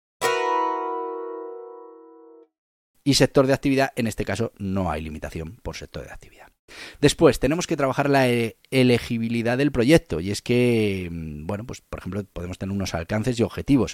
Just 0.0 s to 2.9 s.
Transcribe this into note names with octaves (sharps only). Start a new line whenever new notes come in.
E4 F#4 A#4 B4